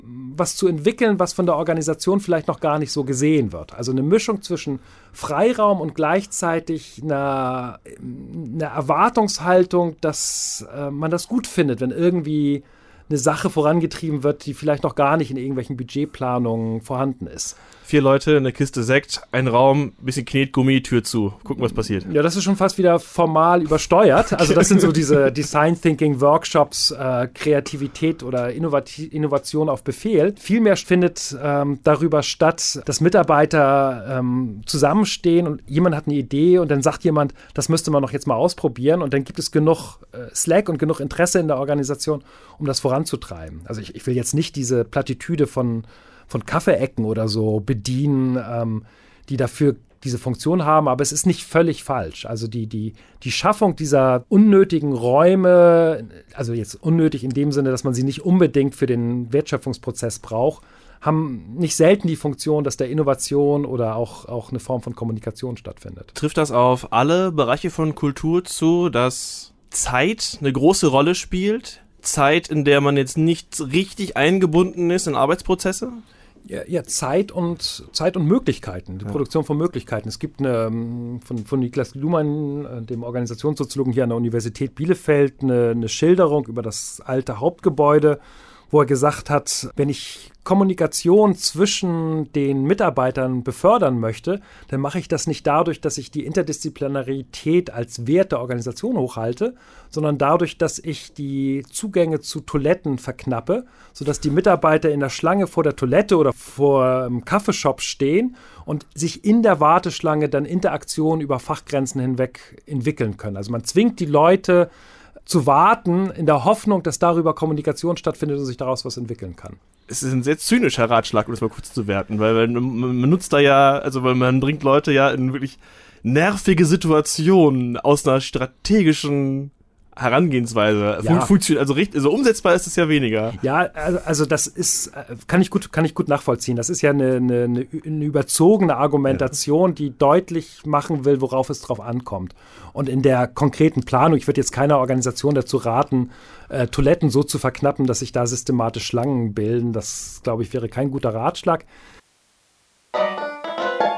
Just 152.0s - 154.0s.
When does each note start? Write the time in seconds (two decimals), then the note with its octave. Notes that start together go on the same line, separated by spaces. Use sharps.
152.94 F#3 G3 D5 D#5 B5
153.18 D4
153.44 E4
153.58 C4 F4 B4
153.80 C#5 F5 G#5 A5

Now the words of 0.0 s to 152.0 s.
was zu entwickeln, was von der Organisation vielleicht noch gar nicht so gesehen wird. Also eine Mischung zwischen Freiraum und gleichzeitig einer, einer Erwartungshaltung, dass äh, man das gut findet, wenn irgendwie eine Sache vorangetrieben wird, die vielleicht noch gar nicht in irgendwelchen Budgetplanungen vorhanden ist vier Leute, eine Kiste Sekt, ein Raum, bisschen Knetgummi, Tür zu. Gucken, was passiert. Ja, das ist schon fast wieder formal übersteuert. Also das sind so diese Design Thinking Workshops, äh, Kreativität oder Innovati Innovation auf Befehl. Vielmehr findet ähm, darüber statt, dass Mitarbeiter ähm, zusammenstehen und jemand hat eine Idee und dann sagt jemand, das müsste man doch jetzt mal ausprobieren und dann gibt es genug äh, Slack und genug Interesse in der Organisation, um das voranzutreiben. Also ich, ich will jetzt nicht diese Plattitüde von von Kaffeeecken oder so bedienen, ähm, die dafür diese Funktion haben, aber es ist nicht völlig falsch. Also die, die, die Schaffung dieser unnötigen Räume, also jetzt unnötig in dem Sinne, dass man sie nicht unbedingt für den Wertschöpfungsprozess braucht, haben nicht selten die Funktion, dass da Innovation oder auch, auch eine Form von Kommunikation stattfindet. Trifft das auf alle Bereiche von Kultur zu, dass Zeit eine große Rolle spielt? Zeit, in der man jetzt nicht richtig eingebunden ist in Arbeitsprozesse? Ja, ja, Zeit und Zeit und Möglichkeiten, die ja. Produktion von Möglichkeiten. Es gibt eine ähm, von, von Niklas Luhmann, äh, dem Organisationssoziologen hier an der Universität Bielefeld, eine, eine Schilderung über das alte Hauptgebäude, wo er gesagt hat, wenn ich Kommunikation zwischen den Mitarbeitern befördern möchte, dann mache ich das nicht dadurch, dass ich die Interdisziplinarität als Wert der Organisation hochhalte, sondern dadurch, dass ich die Zugänge zu Toiletten verknappe, sodass die Mitarbeiter in der Schlange vor der Toilette oder vor dem Kaffeeshop stehen und sich in der Warteschlange dann Interaktionen über Fachgrenzen hinweg entwickeln können. Also man zwingt die Leute, zu warten, in der Hoffnung, dass darüber Kommunikation stattfindet und sich daraus was entwickeln kann. Es ist ein sehr zynischer Ratschlag, um das mal kurz zu werten, weil man, man nutzt da ja, also weil man bringt Leute ja in wirklich nervige Situationen aus einer strategischen Herangehensweise ja. funktioniert. Also, richtig, also umsetzbar ist es ja weniger. Ja, also, also das ist, äh, kann ich gut, kann ich gut nachvollziehen. Das ist ja eine, eine, eine überzogene Argumentation, ja. die deutlich machen will, worauf es drauf ankommt. Und in der konkreten Planung, ich würde jetzt keiner Organisation dazu raten, äh, Toiletten so zu verknappen, dass sich da systematisch Schlangen bilden. Das, glaube ich, wäre kein guter Ratschlag